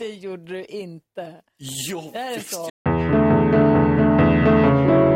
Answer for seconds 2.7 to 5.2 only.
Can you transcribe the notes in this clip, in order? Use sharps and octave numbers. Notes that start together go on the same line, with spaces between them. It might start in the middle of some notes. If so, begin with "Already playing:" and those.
E2
D3 A3
E2
D3 A3
E2
D3 A3
E2
D3 A3
C#3
F#3 C#4 E4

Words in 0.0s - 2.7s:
Det gjorde du inte. Jo, det visst så?